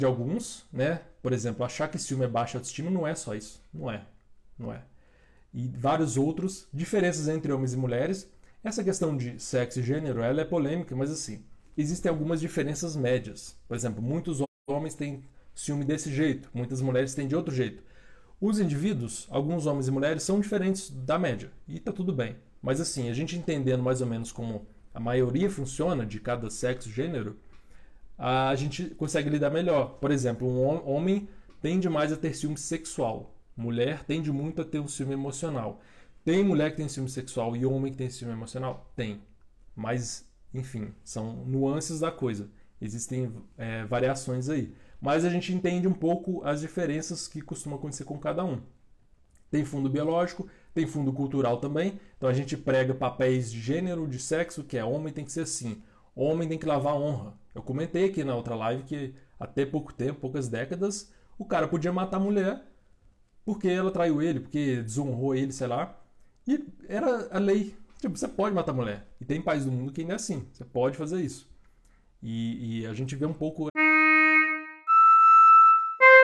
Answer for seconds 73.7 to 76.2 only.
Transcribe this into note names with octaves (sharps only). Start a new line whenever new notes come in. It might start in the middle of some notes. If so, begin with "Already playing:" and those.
D#4
E6
C5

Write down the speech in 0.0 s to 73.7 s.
de alguns, né? Por exemplo, achar que ciúme é baixa autoestima não é só isso. Não é. Não é. E vários outros, diferenças entre homens e mulheres. Essa questão de sexo e gênero, ela é polêmica, mas assim, existem algumas diferenças médias. Por exemplo, muitos homens têm ciúme desse jeito, muitas mulheres têm de outro jeito. Os indivíduos, alguns homens e mulheres, são diferentes da média, e tá tudo bem. Mas assim, a gente entendendo mais ou menos como a maioria funciona de cada sexo gênero, a gente consegue lidar melhor. Por exemplo, um homem tende mais a ter ciúme sexual, mulher tende muito a ter um ciúme emocional. Tem mulher que tem ciúme sexual e homem que tem ciúme emocional? Tem. Mas enfim, são nuances da coisa. Existem é, variações aí. Mas a gente entende um pouco as diferenças que costumam acontecer com cada um. Tem fundo biológico, tem fundo cultural também. Então a gente prega papéis de gênero, de sexo, que é homem tem que ser assim. Homem tem que lavar honra. Eu comentei aqui na outra live que até pouco tempo, poucas décadas, o cara podia matar a mulher porque ela traiu ele, porque desonrou ele, sei lá. E era a lei. Tipo, você pode matar mulher. E tem países do mundo que ainda é assim. Você pode fazer isso. E, e, a gente vê um pouco